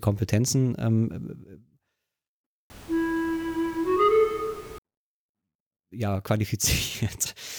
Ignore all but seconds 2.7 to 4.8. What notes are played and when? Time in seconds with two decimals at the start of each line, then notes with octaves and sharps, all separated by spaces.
2.88 E4
3.85 F#4
3.97 G#4
4.09 A4